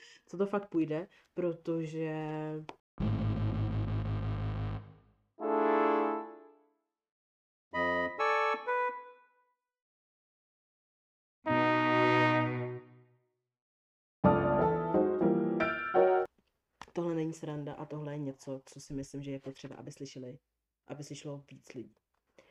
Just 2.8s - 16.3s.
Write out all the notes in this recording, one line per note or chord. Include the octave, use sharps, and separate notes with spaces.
G#1 A2 G#3
A3 D4 E4 F4 G#4 A4
F2 D#5 B5
A4 D5 G#5 C#6 E6
B4
B2 D#4
G1 C#2 A4 D5 D#6 F6
E3 E4 A4
G#3 D#4 F#4 C5
E3 F3 G3 A#3
E6 F6 G6 A6 D7
F#4 A#4 C#5 D#5 F#5 G5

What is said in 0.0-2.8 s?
co to fakt půjde, protože